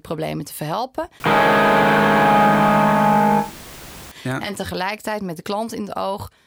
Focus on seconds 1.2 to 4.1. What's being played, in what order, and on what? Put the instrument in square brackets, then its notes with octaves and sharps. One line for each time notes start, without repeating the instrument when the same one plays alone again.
[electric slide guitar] D#3 G#3 A3 C#4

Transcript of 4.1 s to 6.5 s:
Ja. En tegelijkertijd met de klant in het oog